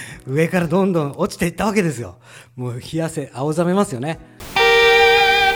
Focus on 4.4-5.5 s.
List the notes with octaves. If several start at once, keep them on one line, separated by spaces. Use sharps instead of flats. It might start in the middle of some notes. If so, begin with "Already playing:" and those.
G4 A#4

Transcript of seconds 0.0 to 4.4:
上からどんどん落ちていったわけですよ。もう冷やせ、青ざめますよね。